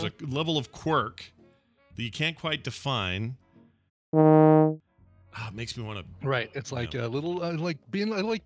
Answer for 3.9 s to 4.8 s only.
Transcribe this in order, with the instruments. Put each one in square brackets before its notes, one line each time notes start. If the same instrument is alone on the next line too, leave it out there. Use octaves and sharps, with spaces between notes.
[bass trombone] D#3